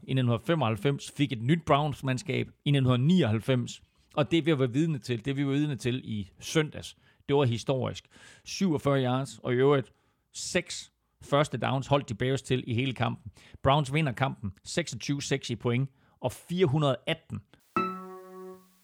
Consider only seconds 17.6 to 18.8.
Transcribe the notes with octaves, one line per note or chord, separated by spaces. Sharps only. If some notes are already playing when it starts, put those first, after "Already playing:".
F#3 E6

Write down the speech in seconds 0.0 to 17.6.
i 1995, fik et nyt Browns-mandskab i 1999. Og det vi var vidne til, det vi var vidne til i søndags, det var historisk. 47 yards, og i øvrigt 6 første downs holdt de Bears til i hele kampen. Browns vinder kampen 26-6 i point, og 418